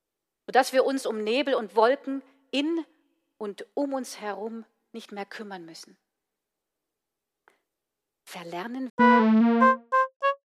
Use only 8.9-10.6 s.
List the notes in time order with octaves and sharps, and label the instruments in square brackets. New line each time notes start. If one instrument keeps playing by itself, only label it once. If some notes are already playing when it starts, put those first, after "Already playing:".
[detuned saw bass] A#3 [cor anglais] B4
[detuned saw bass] A3
A#3
[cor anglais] C5
C5
C#5